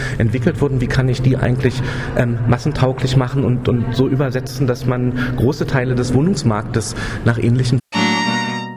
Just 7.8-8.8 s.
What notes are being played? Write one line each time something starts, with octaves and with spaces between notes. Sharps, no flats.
A2 F#3 A#3 D4 A#5
B2 G3 A#3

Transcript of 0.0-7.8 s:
entwickelt wurden, wie kann ich die eigentlich ähm, massentauglich machen und, und so übersetzen, dass man große Teile des Wohnungsmarktes nach ähnlichen